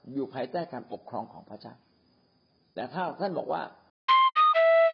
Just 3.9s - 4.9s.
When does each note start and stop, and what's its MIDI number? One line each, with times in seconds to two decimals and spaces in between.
4.09 4.28 84
4.36 4.52 87
4.55 4.87 76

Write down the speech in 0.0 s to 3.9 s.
อยู่ภายใต้การปกครองของพระเจ้าแต่ถ้าท่านบอกว่า